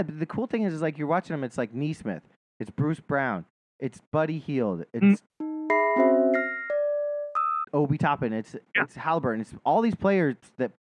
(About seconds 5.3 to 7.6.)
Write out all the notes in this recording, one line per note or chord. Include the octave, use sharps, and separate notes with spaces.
D#4
G#4 E5 B5 A#6 C7
C4 C#4 F#4 C5 E5
F6 A#6 C7
D5
D#6 E6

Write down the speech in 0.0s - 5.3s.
The cool thing is, is like you're watching them. It's like Nesmith, it's Bruce Brown, it's Buddy Hield, it's Mm.